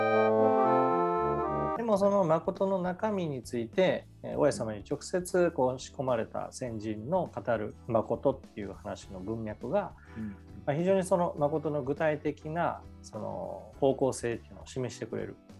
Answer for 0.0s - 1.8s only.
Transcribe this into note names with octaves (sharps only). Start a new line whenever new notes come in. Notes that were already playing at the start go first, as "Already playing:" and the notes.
Already playing: A2 D#5 G5
A3
C4
G4
C3 F4 A4
F3
D2
A4
D2 D#4 G4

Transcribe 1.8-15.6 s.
でもその誠の中身について、えー親様に直接こう仕込まれた先人の語る誠っていう話の文脈が、うん、まあ、非常にその誠の具体的なその方向性っていうのを示してくれる、